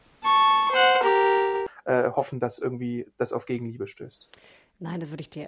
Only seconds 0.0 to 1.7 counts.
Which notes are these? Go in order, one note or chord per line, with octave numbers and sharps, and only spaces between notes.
A5 C#6
C5 F#5
G4 A#4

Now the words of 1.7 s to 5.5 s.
äh, hoffen, dass irgendwie das auf Gegenliebe stößt. Nein, das würde ich dir.